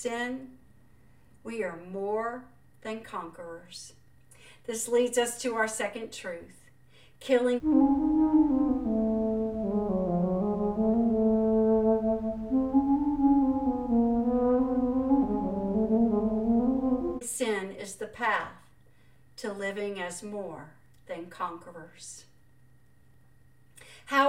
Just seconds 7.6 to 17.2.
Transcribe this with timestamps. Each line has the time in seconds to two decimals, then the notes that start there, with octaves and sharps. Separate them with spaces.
7.63 D#4
7.73 C4
7.81 C#4
7.98 D#4
8.15 D#4
8.33 D4
8.50 C4
8.68 B3
8.85 A3
9.63 G3
9.71 G#3
9.89 F#3
10.07 F3
10.23 F#3
10.41 G#3
10.58 G#3
10.76 A3
10.93 A#3
11.10 A3
12.50 C4
12.73 C#4
12.85 C#4
12.96 D4
13.19 C#4
13.42 C4
13.66 B3
13.89 A#3
14.23 B3
14.58 C4
14.75 B3
14.93 C4
15.10 C#4
15.22 G3
15.27 G#3
15.42 F#3
15.51 G3
15.74 A3
15.88 A3
15.96 A#3
16.10 G#3
16.20 A3
16.44 A#3
16.60 B3
16.66 C4
16.79 C4
16.90 B3
17.02 F4